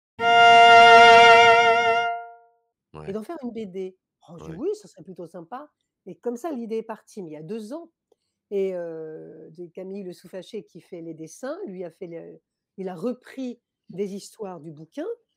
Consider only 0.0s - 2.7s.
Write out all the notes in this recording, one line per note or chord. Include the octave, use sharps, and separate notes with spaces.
A#4 F5